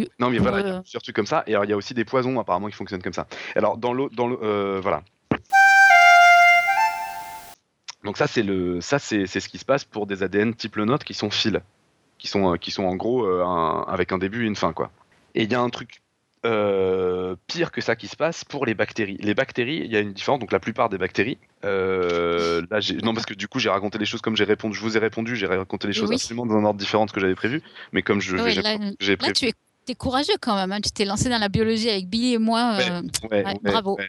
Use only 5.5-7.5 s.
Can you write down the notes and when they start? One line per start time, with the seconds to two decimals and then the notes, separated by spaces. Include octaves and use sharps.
5.52 G5
5.90 F5
6.67 G5
6.77 A5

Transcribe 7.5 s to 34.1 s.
Donc ça, c'est le, ça c'est, c'est ce qui se passe pour des ADN type le nôtre qui sont fils, qui sont, euh, qui sont en gros euh, un- avec un début et une fin, quoi. Et il y a un truc euh, pire que ça qui se passe pour les bactéries. Les bactéries, il y a une différence. Donc la plupart des bactéries, euh, là, non parce que du coup j'ai raconté les choses comme j'ai répondu. Je vous ai répondu, j'ai raconté les choses absolument dans un ordre différent de ce que j'avais prévu. Mais comme je, j'ai prévu. tu es, courageux quand même. Hein. Tu t'es lancé dans la biologie avec Billy et moi. Euh, bravo.